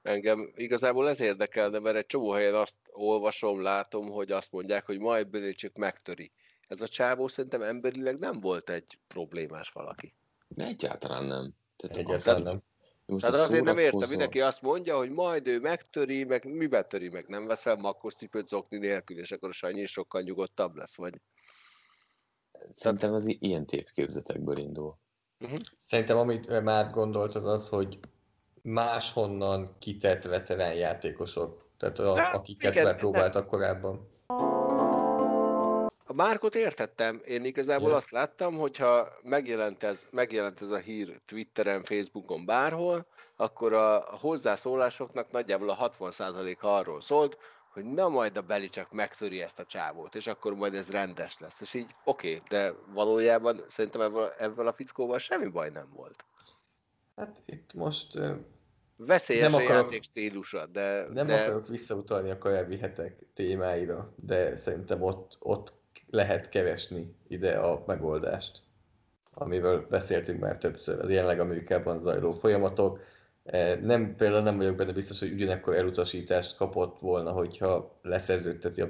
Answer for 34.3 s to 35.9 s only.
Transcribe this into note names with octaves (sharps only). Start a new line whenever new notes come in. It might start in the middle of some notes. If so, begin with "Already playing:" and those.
Already playing: B3
C#3 F3 A3
C#4
D3 F3 A3 C4
B3
C4
D3 F3 A3 C4
D3 F3 A3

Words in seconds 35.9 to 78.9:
A Márkot értettem. Én igazából ja. azt láttam, hogyha megjelent ez, megjelent ez a hír Twitteren, Facebookon, bárhol, akkor a hozzászólásoknak nagyjából a 60%-a arról szólt, hogy na majd a Beli csak megtöri ezt a csávót, és akkor majd ez rendes lesz. És így oké, okay, de valójában szerintem ebből, ebből a fickóval semmi baj nem volt. Hát itt most Veszélyes nem a akarok, játék stílusa, de... Nem de... akarok visszautalni a korábbi hetek témáira, de szerintem ott, ott lehet keresni ide a megoldást, amivel beszéltünk már többször, az jelenleg Amerikában zajló folyamatok. E, nem, például nem vagyok benne biztos, hogy ugyanekkor elutasítást kapott volna, hogyha leszerződteti a